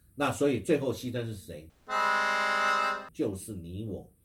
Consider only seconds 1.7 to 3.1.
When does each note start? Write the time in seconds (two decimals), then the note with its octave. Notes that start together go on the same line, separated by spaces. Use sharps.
1.89 G3 G#3 C4